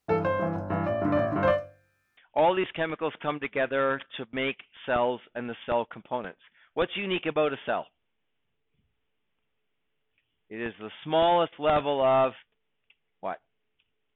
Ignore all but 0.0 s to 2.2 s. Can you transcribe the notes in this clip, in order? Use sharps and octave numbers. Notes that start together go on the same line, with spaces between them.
G2 E3 A4
G1 C5
G2 E3
G1
G2 E3
A1 D5
G2 D3
A1 D5
G2 D3
C5
D5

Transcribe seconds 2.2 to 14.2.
all these chemicals come together to make cells and the cell components. What's unique about a cell? It is the smallest level of what?